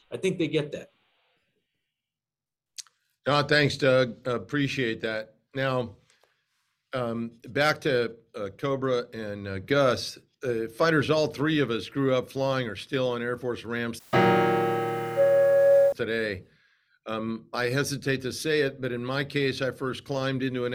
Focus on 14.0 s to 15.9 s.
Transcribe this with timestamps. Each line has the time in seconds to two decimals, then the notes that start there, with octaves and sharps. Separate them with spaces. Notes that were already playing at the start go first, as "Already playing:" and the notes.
14.13 A#2 D#3 F#3
15.17 C#5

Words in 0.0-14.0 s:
I think they get that. No, thanks, Doug. Appreciate that. Now, um, back to uh, Cobra and uh, Gus. Uh, fighters, all three of us grew up flying or still on Air Force Rams